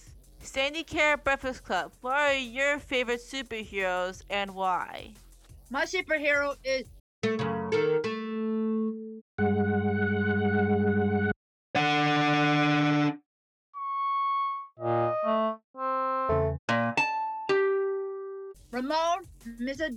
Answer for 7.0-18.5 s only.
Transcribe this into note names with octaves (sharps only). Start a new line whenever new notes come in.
A3
F#2 C#3
D#3 A#3 A4
A3
G2 G#3 F#5
D4 F#5
C#6
A#2 D#5
A3
C4
E2 C#3 A3
A#2
A5
G4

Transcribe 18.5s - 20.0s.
Ramon Mrs.